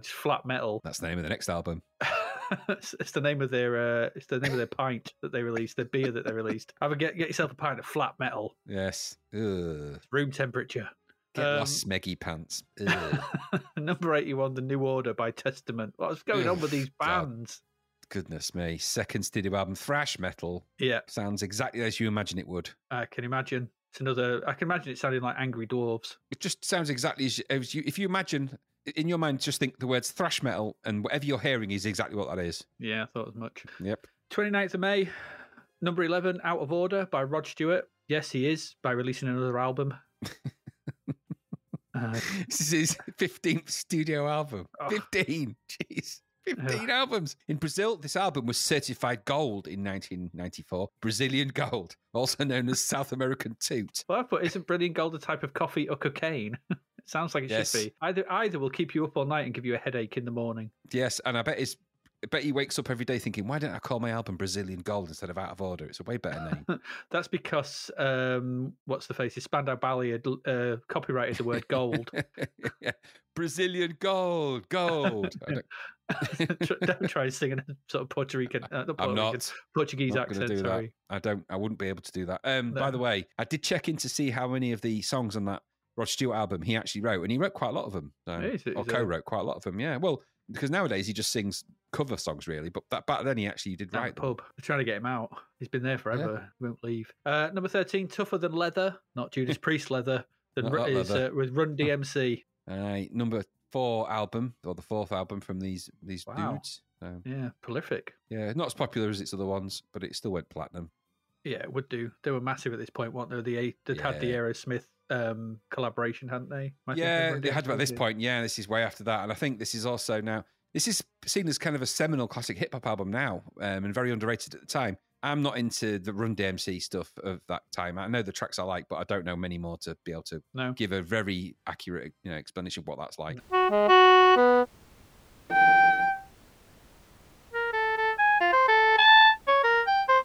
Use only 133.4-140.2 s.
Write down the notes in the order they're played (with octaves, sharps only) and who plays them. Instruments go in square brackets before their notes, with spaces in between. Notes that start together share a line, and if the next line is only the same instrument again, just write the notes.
[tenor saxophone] F#4
G#3
F#4
B3
[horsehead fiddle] G5
[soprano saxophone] A#4
A4
A4
G#5
F4
C5
A4
A5
C#5
A#4
G5
C5